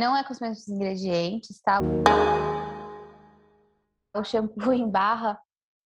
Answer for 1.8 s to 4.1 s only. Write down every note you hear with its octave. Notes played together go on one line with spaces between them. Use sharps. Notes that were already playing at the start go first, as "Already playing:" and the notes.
Already playing: D#2 D#3 F#3
G#3